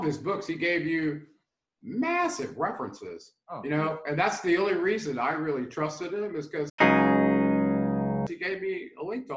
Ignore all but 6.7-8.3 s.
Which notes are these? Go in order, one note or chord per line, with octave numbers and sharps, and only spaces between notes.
C#2 C#3 F#3 D#4 G#4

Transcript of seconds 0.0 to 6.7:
of his books, he gave you massive references. Oh, you know, and that's the only reason I really trusted him is because